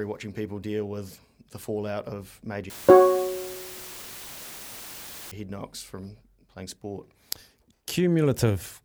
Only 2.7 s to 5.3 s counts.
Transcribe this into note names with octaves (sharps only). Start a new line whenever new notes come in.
F#4 C#5